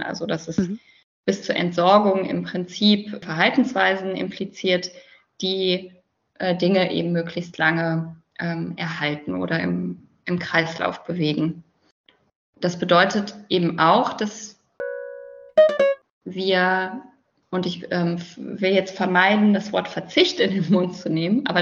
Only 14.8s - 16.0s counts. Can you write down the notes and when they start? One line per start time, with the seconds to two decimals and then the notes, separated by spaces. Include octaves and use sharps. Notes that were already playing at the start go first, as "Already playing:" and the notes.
Already playing: B4 C#5
15.57 D#5
15.69 D5
15.79 C#5